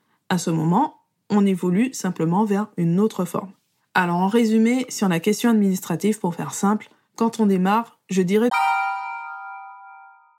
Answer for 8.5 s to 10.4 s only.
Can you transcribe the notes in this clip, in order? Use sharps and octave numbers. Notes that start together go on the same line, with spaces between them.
G5 A#5 B5 D#6 F6 D7